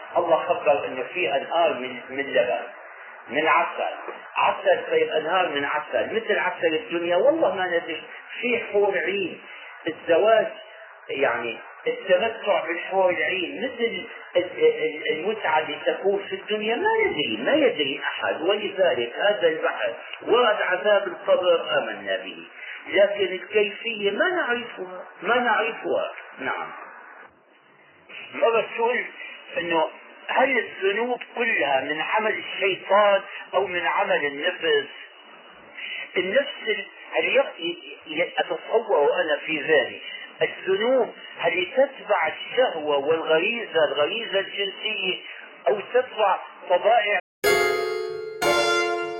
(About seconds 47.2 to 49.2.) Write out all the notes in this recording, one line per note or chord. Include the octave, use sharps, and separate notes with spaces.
F#4 G#4 A4 C5 F5
F4 A4 A#4 D5 F5